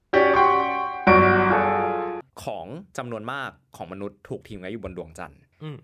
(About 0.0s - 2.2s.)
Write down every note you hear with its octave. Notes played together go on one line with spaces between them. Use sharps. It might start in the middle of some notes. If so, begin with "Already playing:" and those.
C#4 F#4 G4 D5 F#5
F#5 G5 C6 C#6
G1 F#3 F#4 D5 C#6 D7
F4 G#4 A4